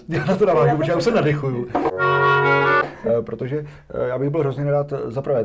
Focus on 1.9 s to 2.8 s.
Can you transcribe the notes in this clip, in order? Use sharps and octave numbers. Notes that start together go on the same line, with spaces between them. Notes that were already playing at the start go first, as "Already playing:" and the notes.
Already playing: F#2
C#3 F#4 A#4
F#4 A#4
F#2
C#4
C#4
F#3 D4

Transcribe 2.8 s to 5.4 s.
Eh, protože eh, já bych byl hrozně nerad za prvé.